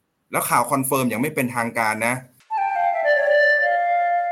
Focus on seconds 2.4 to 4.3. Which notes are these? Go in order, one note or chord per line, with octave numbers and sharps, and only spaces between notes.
A5
G5
F5
E5
D5
C#5
D5
F5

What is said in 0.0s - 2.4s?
แล้วข่าว confirm อย่างไม่เป็นทางการนะ